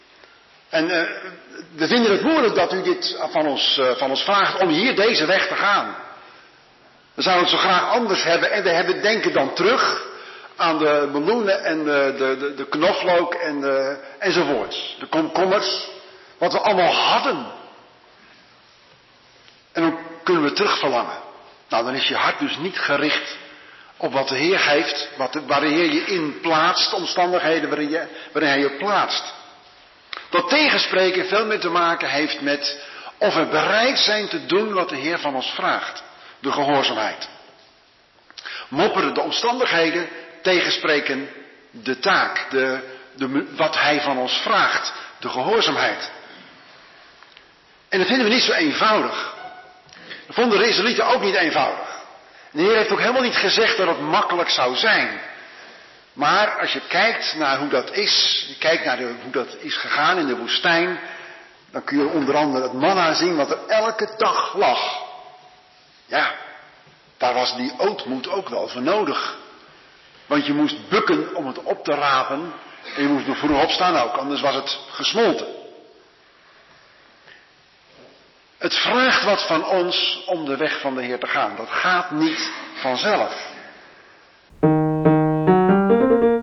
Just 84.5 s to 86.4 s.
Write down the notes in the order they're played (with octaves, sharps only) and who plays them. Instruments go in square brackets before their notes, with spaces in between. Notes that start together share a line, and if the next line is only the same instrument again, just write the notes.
[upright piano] D#3
D#3
F#3
G3
A#3
C4
A#3
A#3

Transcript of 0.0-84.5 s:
En uh, we vinden het moeilijk dat u dit van ons, uh, van ons vraagt om hier deze weg te gaan. We zouden het zo graag anders hebben en we hebben denken dan terug aan de meloenen en de, de, de, de knoflook en de, enzovoorts. De komkommers. Wat we allemaal hadden. En dan kunnen we terugverlangen. Nou, dan is je hart dus niet gericht op wat de Heer heeft, wat de, waar de Heer je in plaatst, omstandigheden waarin, je, waarin Hij je plaatst. Dat tegenspreken veel meer te maken heeft met of we bereid zijn te doen wat de Heer van ons vraagt. De gehoorzaamheid. Mopperen de omstandigheden, tegenspreken de taak, de, de, wat Hij van ons vraagt, de gehoorzaamheid. En dat vinden we niet zo eenvoudig. Dat vonden de ook niet eenvoudig. De Heer heeft ook helemaal niet gezegd dat het makkelijk zou zijn. Maar als je kijkt naar hoe dat is, je kijkt naar hoe dat is gegaan in de woestijn, dan kun je onder andere het manna zien wat er elke dag lag. Ja, daar was die ootmoed ook wel voor nodig. Want je moest bukken om het op te rapen en je moest er vroeg opstaan ook, anders was het gesmolten. Het vraagt wat van ons om de weg van de Heer te gaan. Dat gaat niet vanzelf.